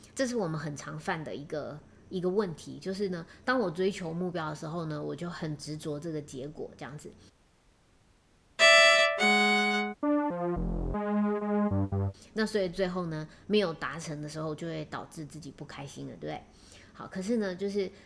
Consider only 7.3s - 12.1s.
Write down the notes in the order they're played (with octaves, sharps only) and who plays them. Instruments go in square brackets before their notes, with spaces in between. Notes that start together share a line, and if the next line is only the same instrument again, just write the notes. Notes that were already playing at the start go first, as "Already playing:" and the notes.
[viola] D5 E5
G#3 F#5
[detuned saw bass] D4
F3
F1
G#3
G#3
G2
G2